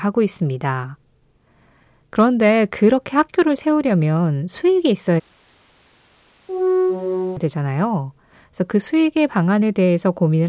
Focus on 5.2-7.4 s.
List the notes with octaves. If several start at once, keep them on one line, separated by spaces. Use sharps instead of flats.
F#4
F#3